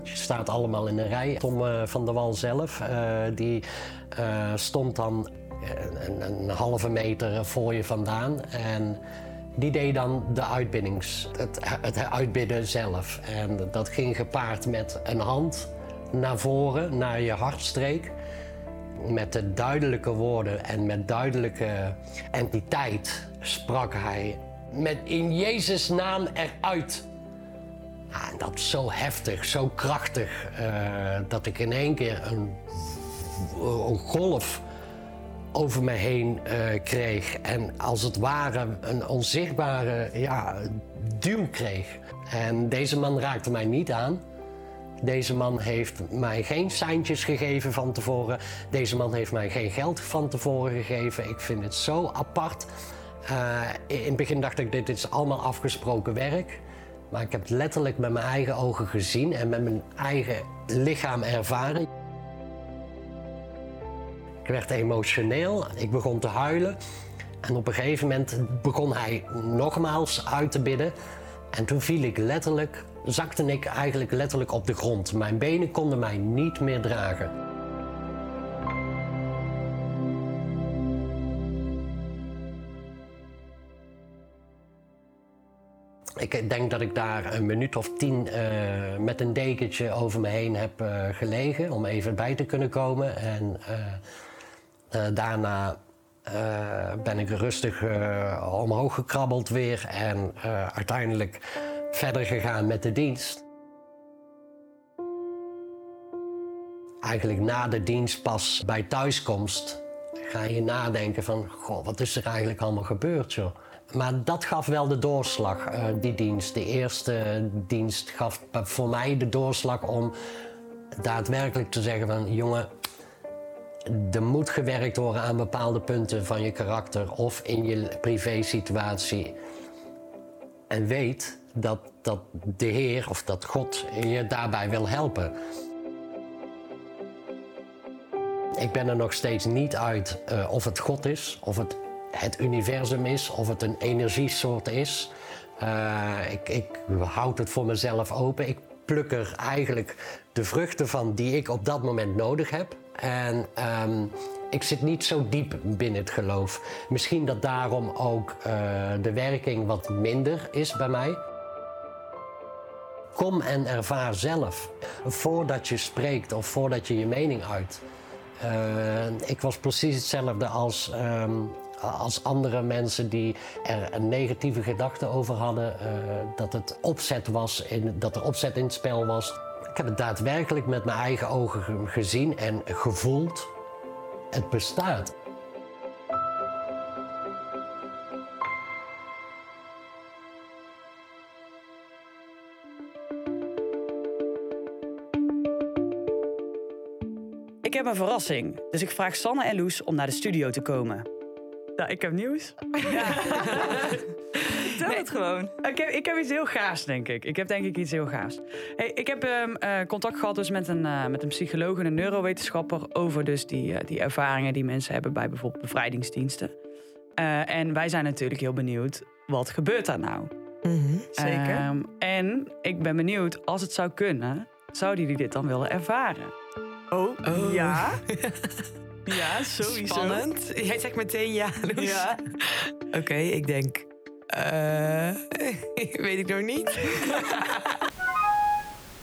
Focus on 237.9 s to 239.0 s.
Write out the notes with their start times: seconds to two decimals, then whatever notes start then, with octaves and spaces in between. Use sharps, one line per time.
237.99 F#5
238.07 C6
238.15 D#6
238.23 G#5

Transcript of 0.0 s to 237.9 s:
Je staat allemaal in een rij. Tom van der Wal zelf, die stond dan een, een, halve meter voor je vandaan. En die deed dan de uitbiddings, het, het uitbidden zelf. En dat ging gepaard met een hand naar voren, naar je hartstreek. Met de duidelijke woorden en met duidelijke entiteit sprak hij met in Jezus' naam eruit. Ja, en dat zo heftig, zo krachtig, uh, dat ik in één keer een golf over me heen uh, kreeg. En als het ware een onzichtbare ja, duw kreeg. En deze man raakte mij niet aan. Deze man heeft mij geen seintjes gegeven van tevoren. Deze man heeft mij geen geld van tevoren gegeven. Ik vind het zo apart. Uh, in het begin dacht ik, dit is allemaal afgesproken werk. Maar ik heb het letterlijk met mijn eigen ogen gezien en met mijn eigen lichaam ervaren. Ik werd emotioneel, ik begon te huilen. En op een gegeven moment begon hij nogmaals uit te bidden. En toen viel ik letterlijk, zakte ik eigenlijk letterlijk op de grond. Mijn benen konden mij niet meer dragen. Ik denk dat ik daar een minuut of tien uh, met een dekentje over me heen heb uh, gelegen om even bij te kunnen komen. En uh, daarna ben ik rustig omhoog gekrabbeld weer en uiteindelijk verder gegaan met de dienst. Eigenlijk na de dienst pas bij thuiskomst ga je nadenken van, goh, wat is er eigenlijk allemaal gebeurd joh. Maar dat gaf wel de doorslag, die dienst. De eerste dienst gaf voor mij de doorslag om daadwerkelijk te zeggen van... jongen, er moet gewerkt worden aan bepaalde punten van je karakter of in je privésituatie. En weet dat, dat de Heer of dat God je daarbij wil helpen. Ik ben er nog steeds niet uit uh, of het God is, of het het universum is, of het een energiesoort is. Uh, ik, ik houd het voor mezelf open. Ik pluk er eigenlijk de vruchten van die ik op dat moment nodig heb. En um, ik zit niet zo diep binnen het geloof. Misschien dat daarom ook uh, de werking wat minder is bij mij. Kom en ervaar zelf voordat je spreekt of voordat je je mening uit. Uh, ik was precies hetzelfde als um, als andere mensen die er een negatieve gedachte over hadden, uh, dat het opzet was, in, dat er opzet in het spel was. Ik heb het daadwerkelijk met mijn eigen ogen gezien en gevoeld. Het bestaat. Ik heb een verrassing, dus ik vraag Sanne en Loes om naar de studio te komen. Nou, ik heb nieuws. Ja. Nee, het gewoon. Ik heb, ik heb iets heel gaafs, denk ik. Ik heb denk ik iets heel gaafs. Hey, ik heb um, uh, contact gehad dus met, een, uh, met een psycholoog en een neurowetenschapper... over dus die, uh, die ervaringen die mensen hebben bij bijvoorbeeld bevrijdingsdiensten. en wij zijn natuurlijk heel benieuwd, wat gebeurt daar nou? Zeker. Ehm, en ik ben benieuwd, als het zou kunnen, zouden jullie dit dan willen ervaren? Oh, ja. ja, sowieso. Spannend. Jij zegt meteen ja. Ja. Oké, ik denk. eh, weet ik nog niet.